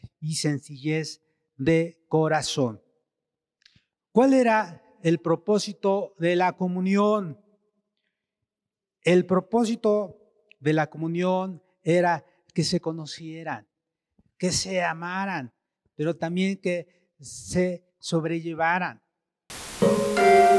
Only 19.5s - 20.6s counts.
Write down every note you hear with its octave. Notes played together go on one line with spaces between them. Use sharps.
G#3 A#4 C#5
F#3 G4 F5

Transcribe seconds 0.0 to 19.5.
y sencillez de corazón. ¿Cuál era el propósito de la comunión? El propósito de la comunión era que se conocieran, que se amaran, pero también que se sobrellevaran,